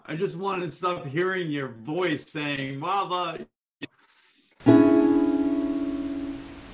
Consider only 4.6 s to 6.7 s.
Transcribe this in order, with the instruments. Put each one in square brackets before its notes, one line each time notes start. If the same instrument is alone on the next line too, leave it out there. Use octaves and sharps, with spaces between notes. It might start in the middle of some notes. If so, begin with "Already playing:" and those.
[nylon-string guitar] C#4 D4 E4 G#4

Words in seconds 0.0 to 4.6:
I just want to stop hearing your voice saying "Mama."